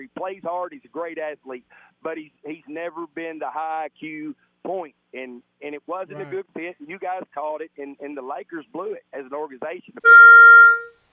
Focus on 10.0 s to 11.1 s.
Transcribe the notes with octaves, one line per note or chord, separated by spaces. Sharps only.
A#4